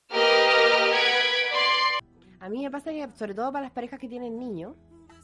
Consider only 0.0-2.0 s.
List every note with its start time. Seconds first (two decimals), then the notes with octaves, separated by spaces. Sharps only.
0.12 A#3 G4 A#4 B4 D#5 F6
0.91 B4 F#5 G#6 B6 D7
1.53 D5 C6